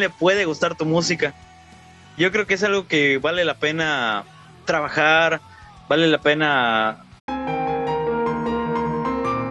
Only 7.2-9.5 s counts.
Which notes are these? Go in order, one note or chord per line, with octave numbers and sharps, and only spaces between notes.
C4 G#5
D#3 G5
D#3 G#5
D#3 A#5
A#3
D#3 C6
A#3 A#5
D#3
C6
D#3
C4 C6
A#2 D6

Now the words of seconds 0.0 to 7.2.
le puede gustar tu música yo creo que es algo que vale la pena trabajar, vale la pena